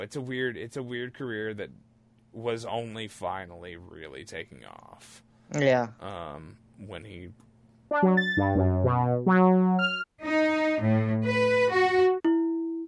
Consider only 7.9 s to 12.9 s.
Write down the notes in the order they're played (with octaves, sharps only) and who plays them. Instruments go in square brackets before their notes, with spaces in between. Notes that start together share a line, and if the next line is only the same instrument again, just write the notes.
[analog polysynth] D4
F#3
A6
G2
F#2
B2
F#3
F6
[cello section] D#4
A2
B4
F#4
[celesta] E4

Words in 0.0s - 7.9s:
It's a weird it's a weird career that was only finally really taking off Yeah. um, when he